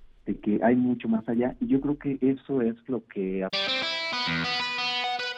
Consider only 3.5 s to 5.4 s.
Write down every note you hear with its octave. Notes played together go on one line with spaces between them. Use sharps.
G3
C4
E4
B3
E2
B3
B4
B3
F#5
B4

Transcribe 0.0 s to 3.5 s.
de que hay mucho más allá y yo creo que eso es lo que ha